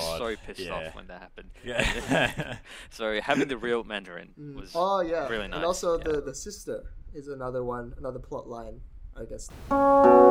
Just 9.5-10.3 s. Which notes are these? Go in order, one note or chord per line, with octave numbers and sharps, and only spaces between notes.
C#4
B2